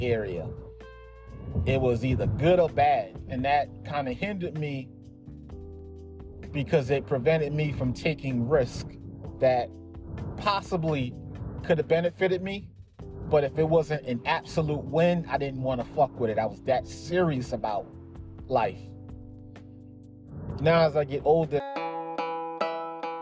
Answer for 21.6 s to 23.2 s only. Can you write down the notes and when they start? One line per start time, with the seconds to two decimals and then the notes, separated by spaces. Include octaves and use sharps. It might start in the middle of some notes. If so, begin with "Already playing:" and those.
Already playing: C#4
21.76 E3
22.18 E3
22.61 E3 E5
23.03 E3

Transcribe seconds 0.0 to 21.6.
area. It was either good or bad. And that kind of hindered me because it prevented me from taking risk that possibly could have benefited me. But if it wasn't an absolute win, I didn't want to fuck with it. I was that serious about life. Now, as I get older